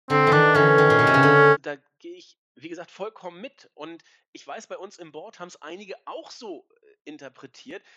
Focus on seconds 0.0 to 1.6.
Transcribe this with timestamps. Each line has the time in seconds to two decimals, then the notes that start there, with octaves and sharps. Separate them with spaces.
0.10 D3 C4
0.27 E3
0.32 D#3 D4
0.55 D3 E3 C#4
0.78 D#3
0.90 A#2
0.99 B2
1.07 C3
1.14 C#3
1.23 D3